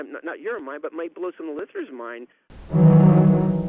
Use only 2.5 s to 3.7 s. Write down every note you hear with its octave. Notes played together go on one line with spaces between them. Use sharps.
D#3 E3 F#3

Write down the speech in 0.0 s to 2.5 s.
not your mind, but may blow some of the listeners' mind.